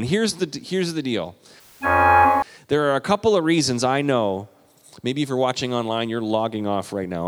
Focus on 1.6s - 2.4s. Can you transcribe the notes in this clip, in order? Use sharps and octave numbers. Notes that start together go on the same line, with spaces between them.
F2 C#4 G#5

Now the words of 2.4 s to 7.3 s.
There are a couple of reasons I know. Maybe if you're watching online, you're logging off right now.